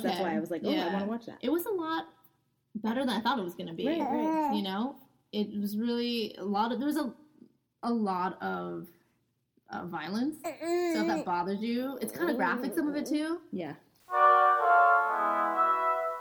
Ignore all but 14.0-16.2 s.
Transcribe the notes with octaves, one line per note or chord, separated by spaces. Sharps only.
F#4 A#4 D5 G5
F4 A4 C#5 F5
G#3 B3 E4
F#4 B4 E5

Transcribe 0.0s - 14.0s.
That's why I was like, oh, yeah. I want to watch that. it was a lot better than I thought it was going to be. Right, right. You know, it was really a lot of there was a a lot of uh, violence. So that bothers you, it's kind of graphic. Some of it too. Yeah.